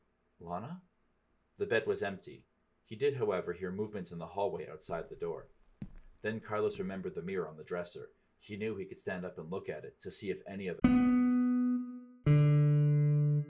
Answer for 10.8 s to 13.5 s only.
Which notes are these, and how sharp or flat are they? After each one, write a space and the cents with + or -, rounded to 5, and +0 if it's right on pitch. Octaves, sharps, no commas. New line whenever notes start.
B3 +10
D3 +5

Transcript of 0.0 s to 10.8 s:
Lana? The bed was empty. He did, however, hear movement in the hallway outside the door. Then Carlos remembered the mirror on the dresser. He knew he could stand up and look at it to see if any of